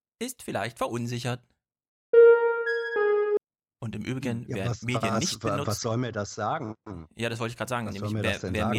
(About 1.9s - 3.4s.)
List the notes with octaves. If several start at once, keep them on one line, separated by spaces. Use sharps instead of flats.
A#4
G#6
G#4